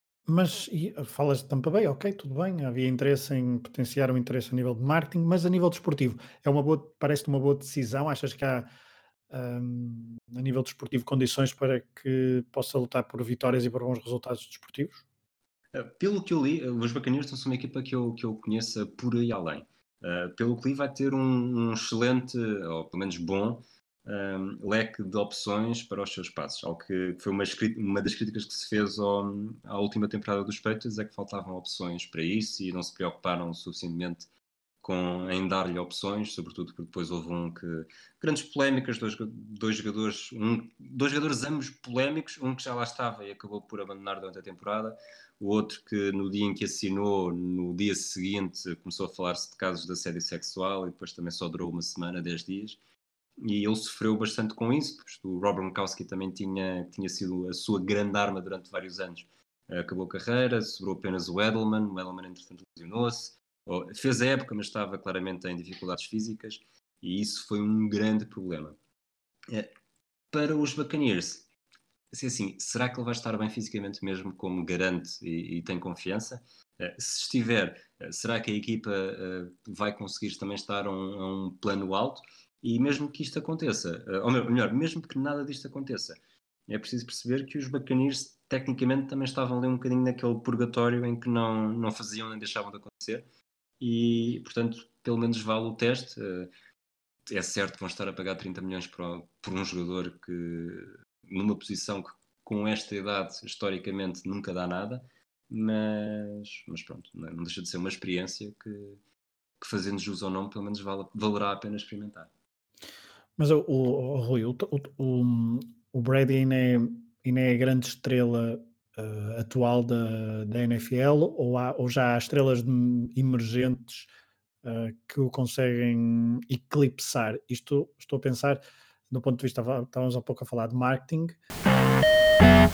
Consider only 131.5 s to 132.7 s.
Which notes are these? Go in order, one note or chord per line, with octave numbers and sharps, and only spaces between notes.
C3 G3
D#5
F1 E2 F#3 B3 G#4 E5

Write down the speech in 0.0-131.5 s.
Mas e, falas de Tampa Bay, ok, tudo bem, havia interesse em potenciar o interesse a nível de marketing, mas a nível desportivo, é uma boa, parece-te uma boa decisão? Achas que há um, a nível desportivo condições para que possa lutar por vitórias e por bons resultados desportivos? Uh, pelo que eu li, os Buccaneers são uma equipa que eu, que eu conheço por aí além. Uh, pelo que li, vai ter um, um, excelente, ou pelo menos bom, um, leque de opções para os seus passos. Algo que foi uma, uma das críticas que se fez ao, à última temporada dos Patriots é que faltavam opções para isso e não se preocuparam suficientemente com, em dar-lhe opções, sobretudo porque depois houve um que. grandes polémicas, dois, dois jogadores, um, dois jogadores ambos polémicos, um que já lá estava e acabou por abandonar durante a temporada, o outro que no dia em que assinou, no dia seguinte, começou a falar-se de casos de assédio sexual e depois também só durou uma semana, dez dias. E ele sofreu bastante com isso, porque o Robert Gronkowski também tinha, tinha sido a sua grande arma durante vários anos. Acabou a carreira, sobrou apenas o Edelman, o Edelman entretanto lesionou-se, fez a época, mas estava claramente em dificuldades físicas e isso foi um grande problema. É, para os Buccaneers, assim, assim, será que ele vai estar bem fisicamente mesmo como garante e, e tem confiança? É, se estiver, será que a equipa vai conseguir também estar a um, a um plano alto? E mesmo que isto aconteça, ou melhor, mesmo que nada disto aconteça, é preciso perceber que os Buccaneers tecnicamente também estavam ali um bocadinho naquele purgatório em que não, não faziam nem deixavam de acontecer e, portanto, pelo menos vale o teste. Eh, é certo que vão estar a pagar 30 milhões por, por um jogador que, numa posição que com esta idade, historicamente, nunca dá nada, mas, mas pronto, não deixa de ser uma experiência que, que fazendo jus ou não, pelo menos vale, valerá a pena experimentar. Mas o, o, o Rui, o, o, o Brady ainda é, ainda é a grande estrela uh, atual da, da NFL ou, há, ou já há estrelas emergentes uh, que o conseguem eclipsar? Isto estou a pensar do ponto de vista, estávamos há pouco a falar de marketing,